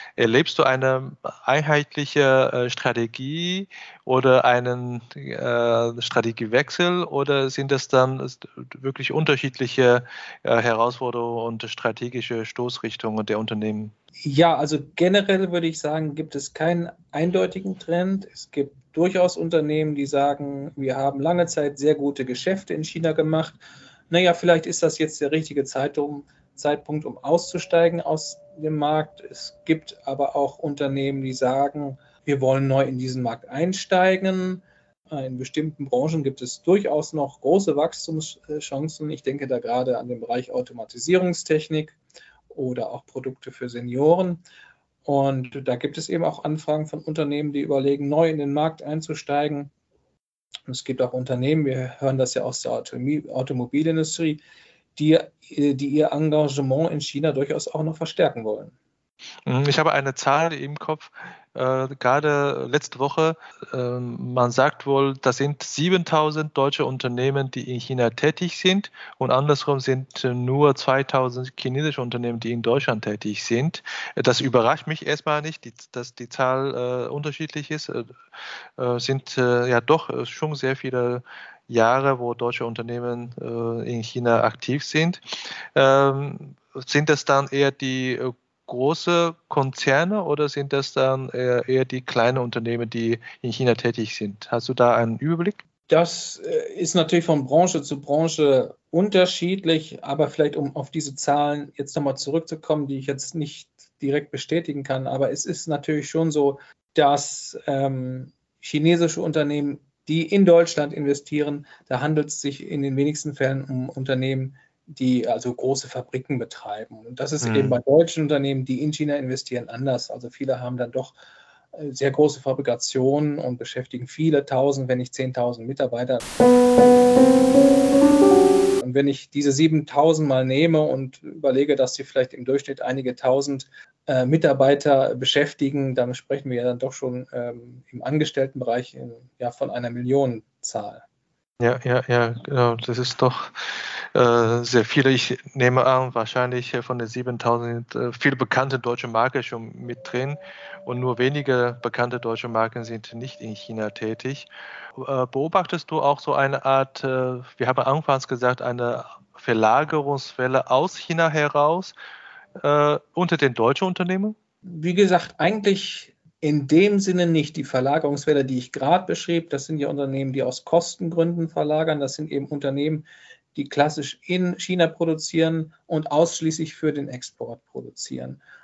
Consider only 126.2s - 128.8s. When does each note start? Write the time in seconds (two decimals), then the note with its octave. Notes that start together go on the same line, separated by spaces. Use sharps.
126.40 B3
126.78 B3
127.16 C4
127.54 C#4
127.92 C#4
128.01 D4
128.11 C#4
128.22 G4
128.31 F#4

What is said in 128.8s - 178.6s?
Und wenn ich diese 7000 mal nehme und überlege, dass sie vielleicht im Durchschnitt einige tausend äh, Mitarbeiter beschäftigen, dann sprechen wir ja dann doch schon ähm, im Angestelltenbereich in, ja, von einer Millionenzahl. Ja, ja, ja, genau. Das ist doch äh, sehr viele. Ich nehme an, wahrscheinlich von den 7000 sind äh, viele bekannte deutsche Marken schon mit drin und nur wenige bekannte deutsche Marken sind nicht in China tätig. Äh, beobachtest du auch so eine Art, äh, wir haben anfangs gesagt, eine Verlagerungswelle aus China heraus äh, unter den deutschen Unternehmen? Wie gesagt, eigentlich in dem Sinne nicht. Die Verlagerungswelle, die ich gerade beschrieb, das sind ja Unternehmen, die aus Kostengründen verlagern. Das sind eben Unternehmen, die klassisch in China produzieren und ausschließlich für den Export produzieren.